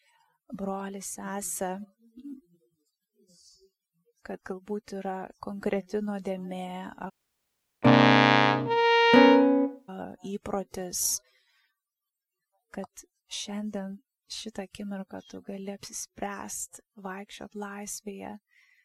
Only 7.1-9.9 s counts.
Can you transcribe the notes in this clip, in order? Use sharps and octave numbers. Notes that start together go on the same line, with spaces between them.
G#2 C3 A#3 D4
A#4
B3 C#4